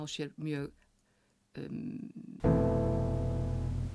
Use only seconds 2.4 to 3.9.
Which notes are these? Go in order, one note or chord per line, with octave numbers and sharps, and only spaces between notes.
F1 B2 E3 A3 C4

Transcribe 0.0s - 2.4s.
á sér mjög um,